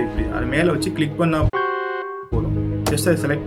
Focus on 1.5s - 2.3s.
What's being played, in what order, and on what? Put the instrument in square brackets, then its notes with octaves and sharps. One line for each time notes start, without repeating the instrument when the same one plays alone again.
[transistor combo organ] F#4 C5 [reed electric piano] G4 C#6 G6